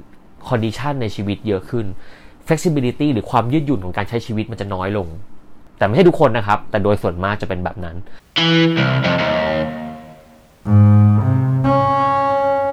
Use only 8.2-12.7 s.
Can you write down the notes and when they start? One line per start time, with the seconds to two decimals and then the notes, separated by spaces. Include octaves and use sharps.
8.38 E3
8.79 C2
9.05 F2
9.19 D#2
10.66 G#2
11.22 C3
11.65 C#4